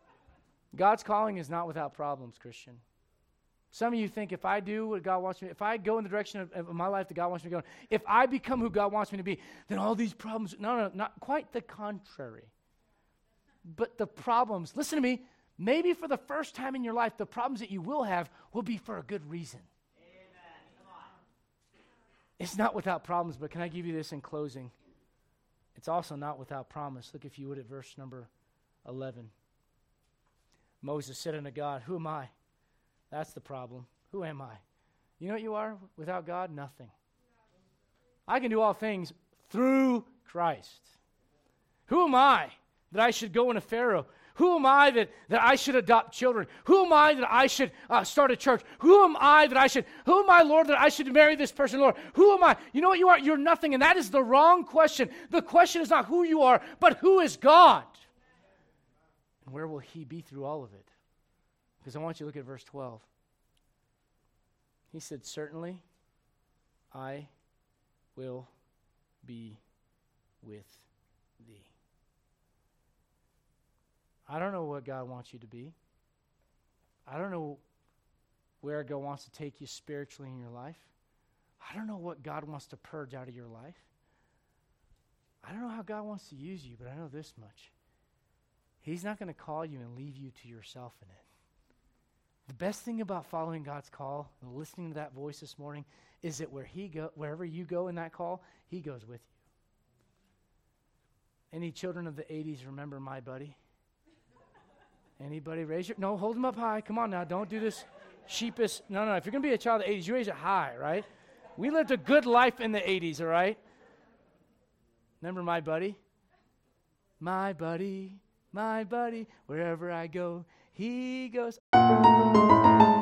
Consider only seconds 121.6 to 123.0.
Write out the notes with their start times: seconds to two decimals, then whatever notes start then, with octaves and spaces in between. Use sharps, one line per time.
121.73 A#2 F#5
121.90 A3
122.03 A#2 A#5
122.19 A3
122.34 G#3 C6
122.49 A2 B5
122.64 A2 A#5
122.80 G#3 A5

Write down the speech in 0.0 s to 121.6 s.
God's calling is not without problems, Christian. Some of you think if I do what God wants me, if I go in the direction of, of, my life that God wants me to go, if I become who God wants me to be, then all these problems. No, no, not quite the contrary. But the problems, listen to me, maybe for the first time in your life, the problems that you will have will be for a good reason. It's not without problems, but can I give you this in closing? It's also not without promise. Look, if you would, at verse number 11. Moses said unto God, Who am I? That's the problem. Who am I? You know what you are? Without God, nothing. I can do all things through Christ. Who am I that I should go into Pharaoh? Who am I that, that I should adopt children? Who am I that I should uh, start a church? Who am I that I should, who am I, Lord, that I should marry this person, Lord? Who am I? You know what you are? You're nothing, and that is the wrong question. The question is not who you are, but who is God? And where will he be through all of it? Because I want you to look at verse 12. He said, Certainly I will be with thee. I don't know what God wants you to be. I don't know where God wants to take you spiritually in your life. I don't know what God wants to purge out of your life. I don't know how God wants to use you, but I know this much. He's not going to call you and leave you to yourself in it. The best thing about following God's call and listening to that voice this morning is that where he go, wherever you go in that call, He goes with you. Any children of the 80s remember my buddy? Anybody raise your no? Hold them up high. Come on now, don't do this sheepish. No, no. If you're gonna be a child of the 80s, you raise it high, right? We lived a good life in the 80s, all right? Remember my buddy? My buddy my buddy, wherever I go, he goes.